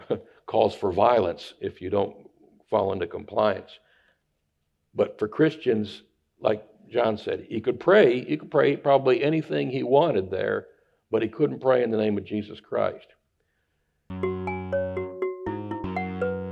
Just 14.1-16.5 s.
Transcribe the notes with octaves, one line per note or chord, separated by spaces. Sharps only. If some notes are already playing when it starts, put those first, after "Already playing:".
Already playing: F#2
F#4
G#5
C#5
F#4
F#4
G#2 E4
E4
F#2
F#5
B4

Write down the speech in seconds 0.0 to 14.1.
calls for violence if you don't fall into compliance. But for Christians, like John said, he could pray, he could pray probably anything he wanted there, but he couldn't pray in the name of Jesus Christ.